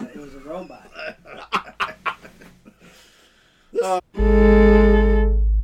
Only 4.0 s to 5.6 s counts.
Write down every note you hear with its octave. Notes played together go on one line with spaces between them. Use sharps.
G#1 G#3 A4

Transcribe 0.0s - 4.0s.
it was a robot. This is Oh.